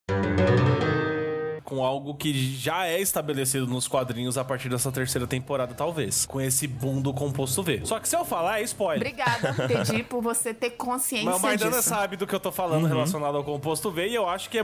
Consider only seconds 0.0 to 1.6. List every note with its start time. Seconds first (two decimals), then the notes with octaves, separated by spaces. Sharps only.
0.09 G2
0.23 F2
0.38 F#2
0.47 B2
0.57 C3
0.66 D3
0.81 D#3